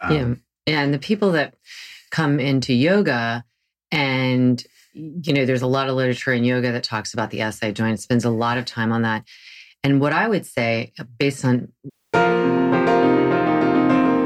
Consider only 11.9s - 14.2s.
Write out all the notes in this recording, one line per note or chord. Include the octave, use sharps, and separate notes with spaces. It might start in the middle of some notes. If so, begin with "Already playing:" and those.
F3 F4 A#4
A#3
C3
C3
F3 G4 C5
A#3 F4 A#4
C3 D#4
C3 D#4
F3 C4 F4
A#3 D#4 G4
C3 C4 F4
C3 D#4
F3 C4
A#3